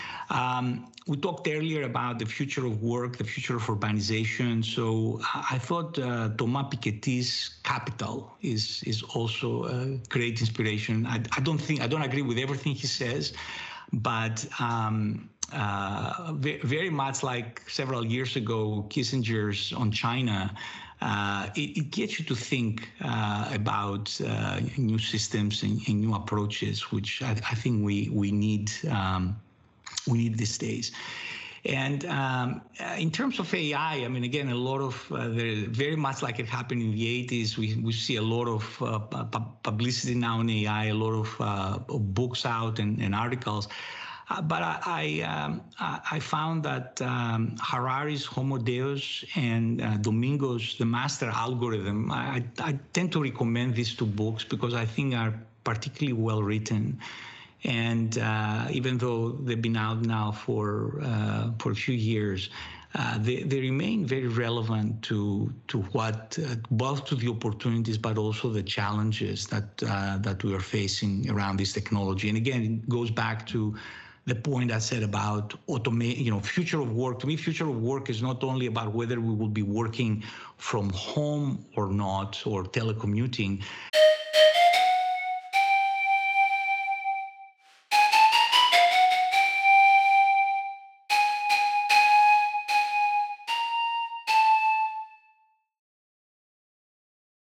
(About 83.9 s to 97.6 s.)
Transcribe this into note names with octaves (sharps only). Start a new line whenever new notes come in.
D#5
D#5
F5
F#5
G5
G#5
A5
A#5
B5
F5
F#5
F#5
G5
G#5
G#5
G#5
G#5
A#5
A5